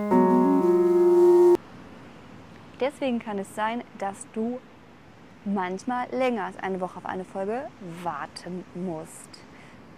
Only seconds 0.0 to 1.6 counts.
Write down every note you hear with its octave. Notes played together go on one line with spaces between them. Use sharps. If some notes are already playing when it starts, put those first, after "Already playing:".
Already playing: G#3
F#3 B3
B3
C#4
F4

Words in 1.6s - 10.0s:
Deswegen kann es sein, dass du manchmal länger als eine Woche auf eine Folge warten musst.